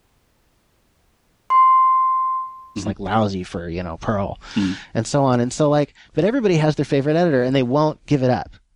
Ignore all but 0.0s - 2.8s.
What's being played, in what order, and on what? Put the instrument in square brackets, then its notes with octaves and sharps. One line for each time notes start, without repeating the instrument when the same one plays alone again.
[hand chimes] C6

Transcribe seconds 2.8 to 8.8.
It's like lousy for you know Perl, mm-hmm. and so on. And so like, but everybody has their favorite editor, and they won't give it up